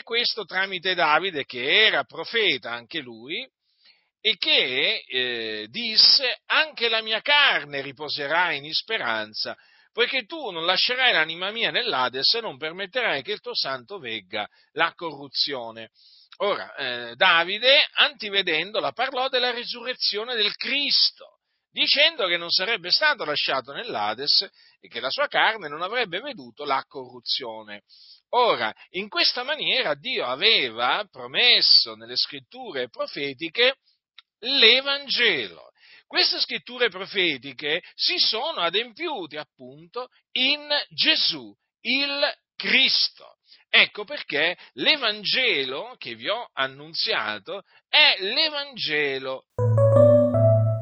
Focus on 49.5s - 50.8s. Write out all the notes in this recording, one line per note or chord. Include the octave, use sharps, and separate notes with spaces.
A2 B4
C#5
C#5
B3 D5
A2 E5